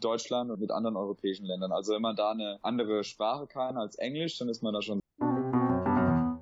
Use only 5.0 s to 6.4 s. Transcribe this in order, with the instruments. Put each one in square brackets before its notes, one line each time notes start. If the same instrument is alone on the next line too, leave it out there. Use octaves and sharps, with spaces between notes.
[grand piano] B2 [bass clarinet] D4
[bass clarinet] C4
[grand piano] C3
[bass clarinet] C4
[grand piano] B2 [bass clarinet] B3
[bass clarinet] C4
[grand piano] F#2
[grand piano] G2 [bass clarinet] B3
[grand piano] F#2
E2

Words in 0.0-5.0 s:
Deutschland und mit anderen europäischen Ländern. Also wenn man da eine andere Sprache kann als Englisch, dann ist man da schon